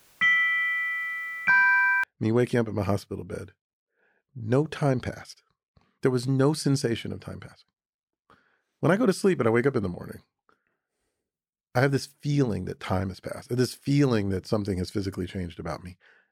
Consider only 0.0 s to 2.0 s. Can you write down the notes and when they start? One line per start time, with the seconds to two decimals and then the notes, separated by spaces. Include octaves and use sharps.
0.21 E6 B6 D7 G7
1.47 B5 G6 D7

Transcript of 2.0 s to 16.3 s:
me waking up in my hospital bed, no time passed. There was no sensation of time passing. When I go to sleep and I wake up in the morning, I have this feeling that time has passed, this feeling that something has physically changed about me.